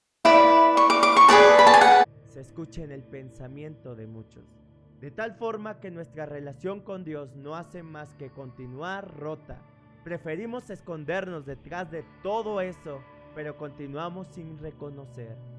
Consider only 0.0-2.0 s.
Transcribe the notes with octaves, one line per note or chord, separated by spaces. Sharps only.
E4 B4 D5 B5
C#6
D6
D6
C#6
G#4 B4 D5 A5
B5
A5
G#5
F#5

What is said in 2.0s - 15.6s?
se escucha en el pensamiento de muchos. De tal forma que nuestra relación con Dios no hace más que continuar rota. Preferimos escondernos detrás de todo eso, pero continuamos sin reconocer